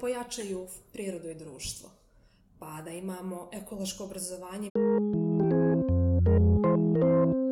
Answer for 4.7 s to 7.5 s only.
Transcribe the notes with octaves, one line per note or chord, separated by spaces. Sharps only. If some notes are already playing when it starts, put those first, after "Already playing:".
G#3 A#4
E3
G4
C4 G#4
F2
G#3 A#4
E3 C5
A#4
C4 C5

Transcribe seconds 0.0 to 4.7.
pojačaju prirodu i društvo pa da imamo ekološko obrazovanje.